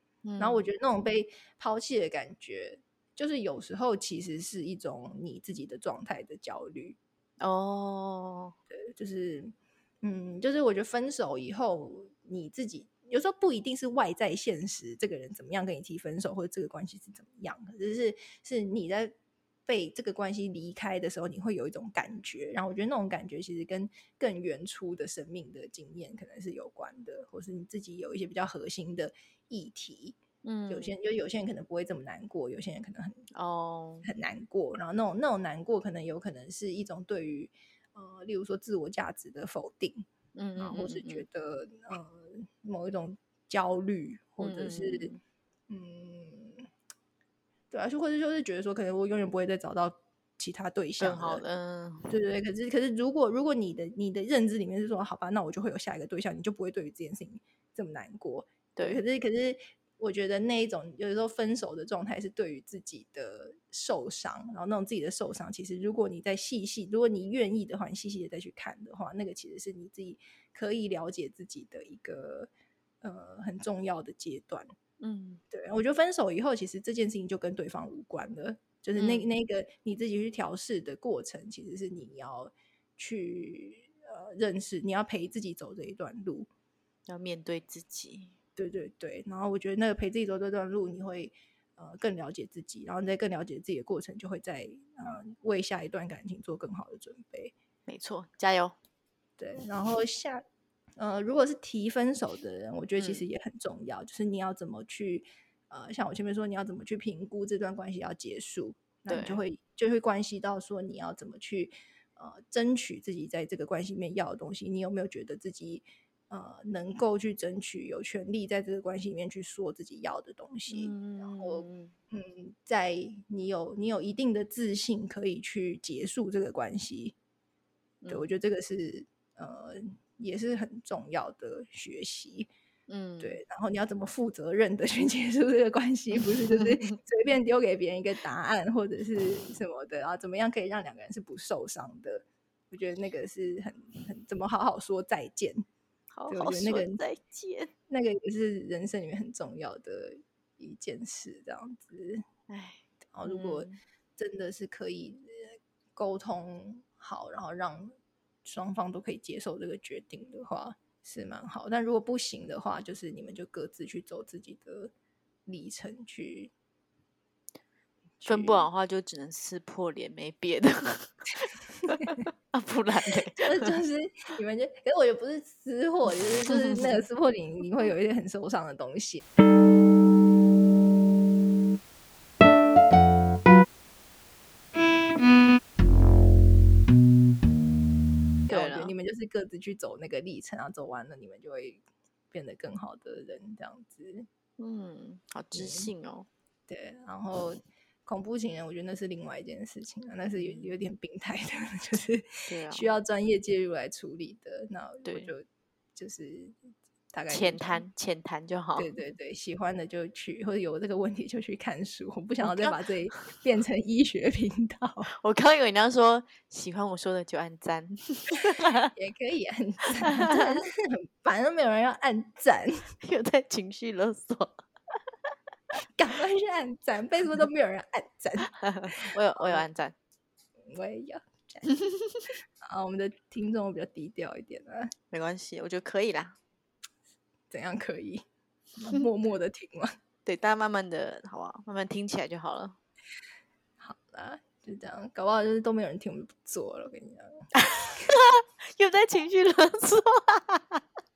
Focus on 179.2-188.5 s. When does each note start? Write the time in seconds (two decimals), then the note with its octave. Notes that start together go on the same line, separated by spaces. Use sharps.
179.39 G3 D#4 A4
182.41 A3 D4 E5
182.76 F5
182.91 F2 F#5
183.46 F#3 F4 B4
184.76 E4
185.20 B3
185.79 F1
186.88 B2
187.43 D#2